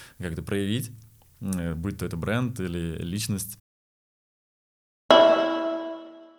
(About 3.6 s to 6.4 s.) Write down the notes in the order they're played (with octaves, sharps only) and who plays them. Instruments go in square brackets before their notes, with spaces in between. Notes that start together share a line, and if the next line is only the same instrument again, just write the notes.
[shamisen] E4